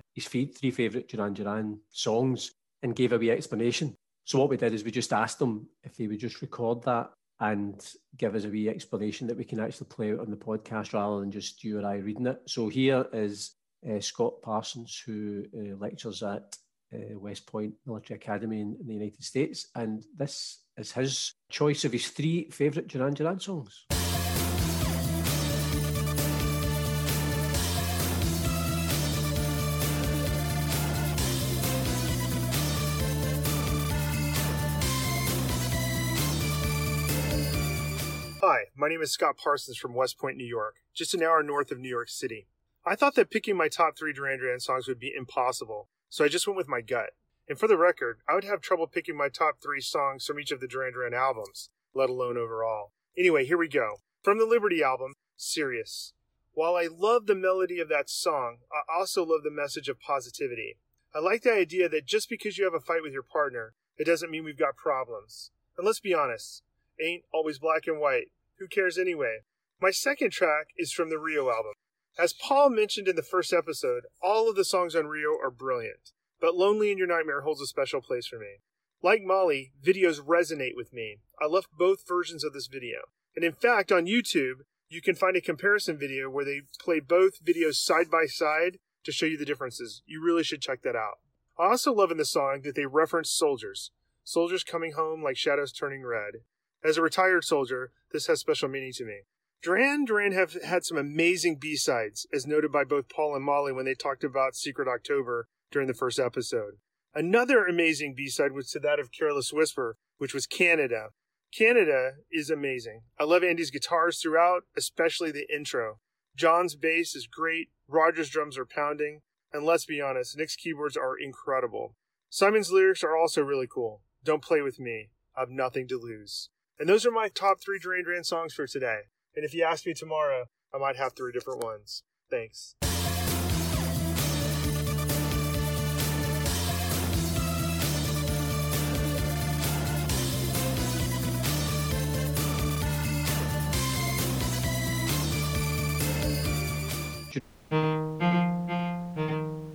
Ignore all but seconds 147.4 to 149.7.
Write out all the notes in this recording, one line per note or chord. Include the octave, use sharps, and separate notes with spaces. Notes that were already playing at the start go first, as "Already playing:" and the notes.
D#3
F3
F3
D#3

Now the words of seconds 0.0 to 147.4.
his three favourite Duran Duran songs and gave a wee explanation. So what we did is we just asked him if he would just record that and give us a wee explanation that we can actually play out on the podcast rather than just you or I reading it. So here is uh, Scott Parsons, who uh, lectures at uh, West Point Military Academy in, in, the United States. And this is his choice of his three favourite Duran Duran songs. Hi, my name is Scott Parsons from West Point, New York, just an hour north of New York City. I thought that picking my top three Duran Duran songs would be impossible, so I just went with my gut. And for the record, I would have trouble picking my top three songs from each of the Duran Duran albums, let alone overall. Anyway, here we go. From the Liberty album, Serious. While I love the melody of that song, I also love the message of positivity. I like the idea that just because you have a fight with your partner, it doesn't mean we've got problems. And let's be honest, ain't always black and white. Who cares anyway? My second track is from the Rio album. As Paul mentioned in the first episode, all of the songs on Rio are brilliant, but Lonely in Your Nightmare holds a special place for me. Like Molly, videos resonate with me. I love both versions of this video. And in fact, on YouTube, you can find a comparison video where they play both videos side by side to show you the differences. You really should check that out. I also love in the song that they reference soldiers. Soldiers coming home like shadows turning red. As a retired soldier, this has special meaning to me. Duran Duran have had some amazing B-sides, as noted by both Paul and Molly when they talked about Secret October during the first episode. Another amazing B-side was to that of Careless Whisper, which was Khanada. Khanada is amazing. I love Andy's guitars throughout, especially the intro. John's bass is great, Roger's drums are pounding, and let's be honest, Nick's keyboards are incredible. Simon's lyrics are also really cool. Don't play with me. I've nothing to lose. And those are my top three Duran Duran songs for today. And if you ask me tomorrow, I might have three different ones. Thanks. Do